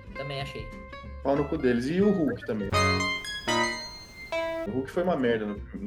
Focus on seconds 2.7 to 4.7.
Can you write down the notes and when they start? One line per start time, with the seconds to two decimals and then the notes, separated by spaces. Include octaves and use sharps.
2.72 F#2 C#3 D#5 C6 C7
3.00 C6
3.25 G#6
3.47 A#2 D#4 B5
3.63 C7
4.32 E4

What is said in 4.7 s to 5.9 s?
O Hulk foi uma merda no filme.